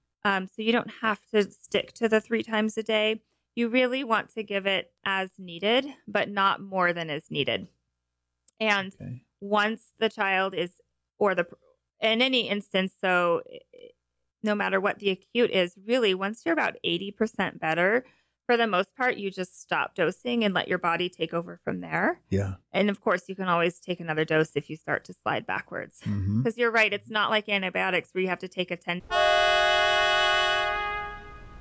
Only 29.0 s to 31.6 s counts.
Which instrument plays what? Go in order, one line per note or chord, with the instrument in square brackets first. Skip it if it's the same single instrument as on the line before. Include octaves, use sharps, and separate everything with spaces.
[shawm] F#4 [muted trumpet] G#4 [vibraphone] D#5 F5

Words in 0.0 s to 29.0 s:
Um, so you don't have to stick to the three times a day. You really want to give it as needed, but not more than is needed. And Okay. once the child is, or the, in any instance, so no matter what the acute is, really, once you're about 80% better, for the most part, you just stop dosing and let your body take over from there. Yeah. And of course, you can always take another dose if you start to slide backwards. hmm Because you're right, it's not like antibiotics where you have to take a 10